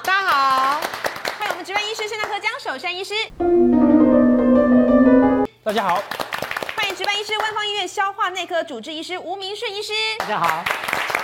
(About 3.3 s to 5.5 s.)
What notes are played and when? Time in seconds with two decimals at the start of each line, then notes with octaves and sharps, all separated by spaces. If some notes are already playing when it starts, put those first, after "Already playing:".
3.40 F4
3.56 B3
3.73 D#4
3.81 D4
3.90 D#4
4.00 C5
4.12 D5
4.39 C5
4.55 D5
4.72 D#5
4.88 C4 D5
5.06 B4
5.22 G#4